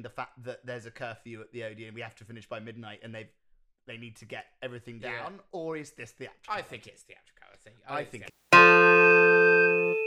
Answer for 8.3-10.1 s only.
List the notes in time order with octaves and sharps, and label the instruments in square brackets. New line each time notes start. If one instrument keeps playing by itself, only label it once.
[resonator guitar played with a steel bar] F3 [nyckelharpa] A4 [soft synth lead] G6 [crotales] D#7 E7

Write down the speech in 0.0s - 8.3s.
the fact that there's a curfew at the Odeon we have to finish by midnight, and they've they need to get everything Yeah. down, or is this theatrical? I think it's theatricality. I think